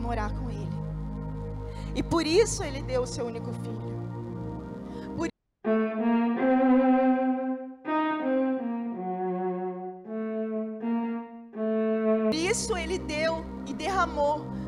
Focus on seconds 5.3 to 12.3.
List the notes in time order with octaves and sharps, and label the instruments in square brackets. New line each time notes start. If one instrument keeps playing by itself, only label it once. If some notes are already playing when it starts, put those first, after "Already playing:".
[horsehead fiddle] A3
A#3
C4
D#4
C4
A#3
F#3
A3
A#3
A3